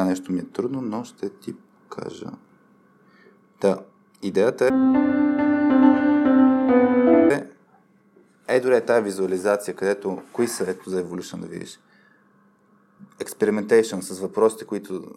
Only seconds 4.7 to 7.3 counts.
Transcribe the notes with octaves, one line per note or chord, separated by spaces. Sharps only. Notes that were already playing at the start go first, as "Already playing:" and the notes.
Already playing: C4
D4
D4
C4
D4
C4
B3
E4
D4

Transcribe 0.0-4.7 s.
нещо ми е трудно, но ще ти покажа. Да, идеята